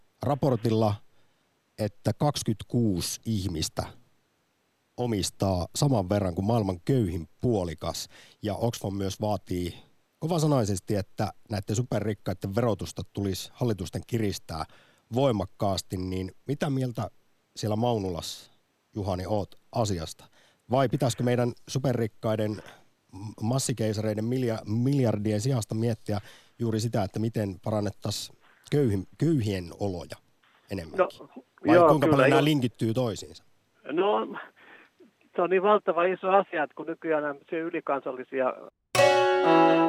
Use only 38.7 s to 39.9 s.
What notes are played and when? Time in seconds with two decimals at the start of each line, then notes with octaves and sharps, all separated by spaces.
38.95 C#4 F#4
39.45 E3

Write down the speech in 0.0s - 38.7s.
raportilla, että 26 ihmistä– omistaa saman verran kuin maailman köyhin puolikas. Ja Oxfam myös vaatii kovasanaisesti, että näiden superrikkaiden verotusta tulisi hallitusten kiristää voimakkaasti, niin mitä mieltä siellä Maunulassa, Juhani, oot asiasta? Vai pitäisikö meidän superrikkaiden massikeisareiden miljardien sijasta miettiä juuri sitä, että miten parannettaisiin köyhin, köyhien oloja enemmänkin? No, Vai joo, kuinka paljon nämä linkittyy toisiinsa? No, se on niin valtava iso asia, että kun nykyään se ylikansallisia